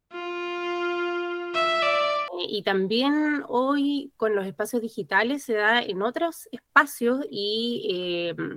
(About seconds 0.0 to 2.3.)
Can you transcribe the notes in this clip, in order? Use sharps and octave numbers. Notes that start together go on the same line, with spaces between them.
F4
E5
D5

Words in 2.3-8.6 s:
y también hoy con los espacios digitales se da en otros espacios y eh,